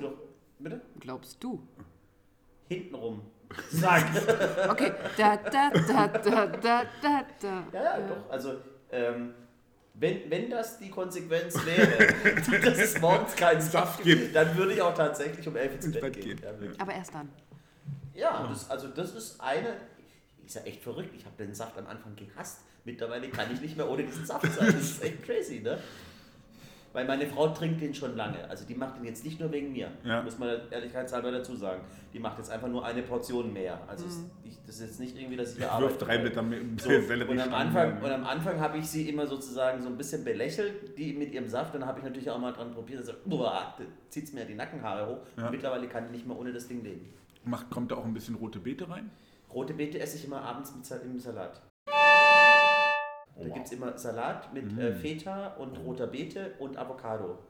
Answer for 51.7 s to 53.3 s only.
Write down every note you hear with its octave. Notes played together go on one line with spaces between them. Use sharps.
D5 A5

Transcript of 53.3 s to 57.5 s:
Da Oh, wow. gibt es immer Salat mit äh, Feta und roter Beete und Avocado.